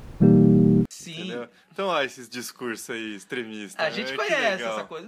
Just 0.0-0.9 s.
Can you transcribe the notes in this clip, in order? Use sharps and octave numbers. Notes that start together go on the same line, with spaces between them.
B2 E3 G3 A#3 D#4 G4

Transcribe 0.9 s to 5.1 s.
Sim. Entendeu? Então, ah, esses discursos aí extremistas. A né? gente Que conhece essa coisa.